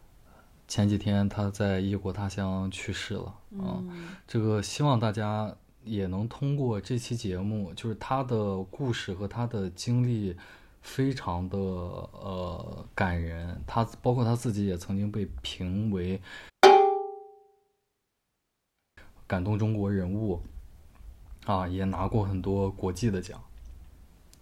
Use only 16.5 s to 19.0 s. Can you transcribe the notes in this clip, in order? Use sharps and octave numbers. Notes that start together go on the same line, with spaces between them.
G4 G#4